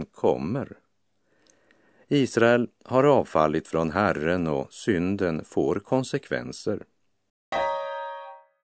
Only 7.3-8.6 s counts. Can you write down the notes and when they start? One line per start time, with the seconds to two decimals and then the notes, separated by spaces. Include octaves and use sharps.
7.52 C#5 D#5 G5 A#5 B6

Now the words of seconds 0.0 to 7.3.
kommer. Israel har avfallit från Herren och synden får konsekvenser.